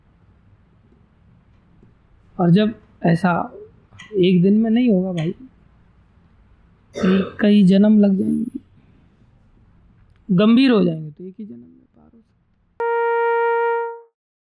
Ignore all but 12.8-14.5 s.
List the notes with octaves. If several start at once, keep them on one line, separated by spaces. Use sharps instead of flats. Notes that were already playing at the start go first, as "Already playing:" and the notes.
Already playing: A#4